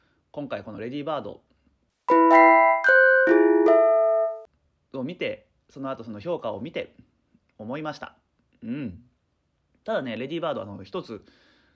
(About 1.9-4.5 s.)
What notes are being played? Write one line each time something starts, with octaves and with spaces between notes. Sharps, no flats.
E4 B4 B5
E5 G5 B5 B6 C7
C5 F#6 G6
E4 F4 G#4
A4 E5